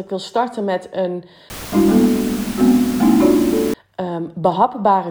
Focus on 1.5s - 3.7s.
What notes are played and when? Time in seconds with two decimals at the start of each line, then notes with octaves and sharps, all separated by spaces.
1.72 G3 G#3 D4 E4 F#4
1.88 G3 G#3 A#3 B3 A4
2.58 F#3 G#3 B3 C4 D4 F#4
3.00 G#3 A#3 C4 C#4 D#4 E4
3.20 D4 D#4 F4 F#4 C#5 D5
3.52 A4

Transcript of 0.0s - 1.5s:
ik wil starten met een